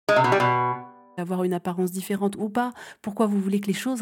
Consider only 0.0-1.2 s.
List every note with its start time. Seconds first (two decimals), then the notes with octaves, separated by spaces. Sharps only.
0.09 G#3
0.16 C3
0.24 B2
0.32 G3
0.40 B2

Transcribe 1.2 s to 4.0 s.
avoir une apparence différente ou pas? Pourquoi vous voulez que les choses